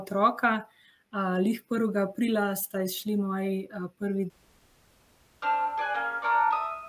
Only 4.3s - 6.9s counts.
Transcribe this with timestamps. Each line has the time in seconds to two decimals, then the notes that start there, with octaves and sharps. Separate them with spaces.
5.42 C4 D4 F6
5.78 G#4 D5 G#5 F#6
5.94 A#3 C#4
6.22 D4 A#4 C#5 D5
6.51 E5 D#6